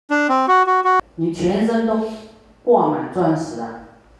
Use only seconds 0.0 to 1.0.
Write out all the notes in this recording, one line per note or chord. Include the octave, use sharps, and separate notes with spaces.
D4
C4
F#4
F#4
F#4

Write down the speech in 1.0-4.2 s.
你全身都挂满钻石啊，